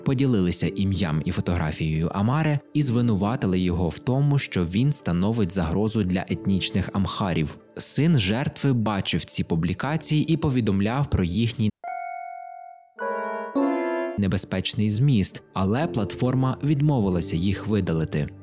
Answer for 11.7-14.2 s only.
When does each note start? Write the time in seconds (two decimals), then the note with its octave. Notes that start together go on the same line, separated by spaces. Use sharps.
11.84 F5 F#5
12.99 G#3 A3 A#4 C#5 B5 F#6
13.55 C4 C#4 E4 F4 B4 A5